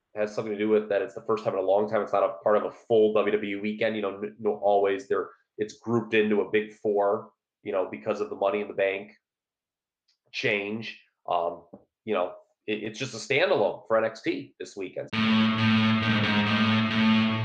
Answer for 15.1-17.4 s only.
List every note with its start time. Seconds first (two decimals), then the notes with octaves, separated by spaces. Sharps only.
15.13 A2
15.58 A2
16.02 A2
16.09 G#2
16.23 G#2
16.46 A2
16.90 A2